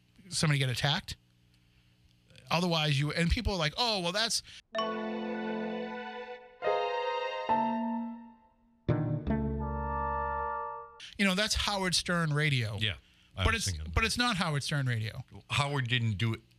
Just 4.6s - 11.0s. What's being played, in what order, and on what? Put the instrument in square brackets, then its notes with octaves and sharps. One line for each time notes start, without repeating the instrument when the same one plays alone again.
[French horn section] F2 F3 A3 [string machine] B4 F#5 A5 [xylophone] E5 C#6
[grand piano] G#4 D#5 F5 [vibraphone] B4 [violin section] C5 A#5
[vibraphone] A#3 [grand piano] E5 [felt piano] A5
[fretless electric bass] A#2 D3 D#3
C#2 A3
[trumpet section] A#4 D5 A5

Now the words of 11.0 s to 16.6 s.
you know that's howard stern radio. Yeah. I but it's thinking but it's not Howard Stern radio. Howard didn't do it